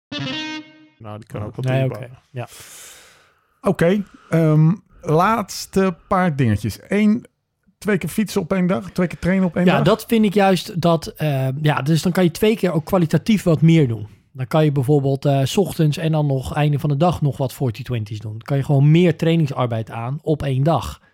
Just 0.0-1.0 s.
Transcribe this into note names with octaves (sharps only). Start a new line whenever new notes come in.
D4
C#3
C4
D#4